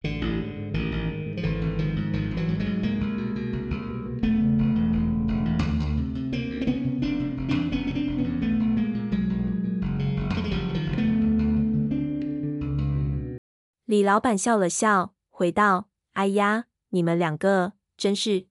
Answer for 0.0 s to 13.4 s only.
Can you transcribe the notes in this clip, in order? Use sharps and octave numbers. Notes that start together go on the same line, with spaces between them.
A1 D3
A1
G#2
G#2
A1 D#3
A1
G#2
G#2
F3
G#1 D3 E3
G#1
G#2 D#3 F3
G#2
G#1 D#3 F3
G#1
E3 F#3
G#2
F#3 G#3
G#2
C2 G#3 A#3
C2
B2
B2
C2
C2
B2
B2
E1 A3 B3
C#3
E1
E2
E1
C#3
E1
E2
D2
D2
C3
C3
D2 A#3 C4
D2
C4
C3 B3 C#4
C3
F1 C4 D4
C3
F1
C4 D4
E2
F1 B3 C#4
C3 C#4
C4 D4
F1
B3 C#4
E2
B1 A3 B3
B1
A#2 G#3 A#3
A#2
B1 F#3 G#3
B1
A#2
A#2
F#1
C#3
F#1
F2 A3
G#3
F#1 F3 G3
C#3
D#3 F3
F#1
A3 B3
F2
D2
D2
D3
D3
D2 C4 D4
D2
D3
D3
C#2
C#2
B2
B2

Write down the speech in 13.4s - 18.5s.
李老板笑了笑，回道：“哎呀，你们两个真是……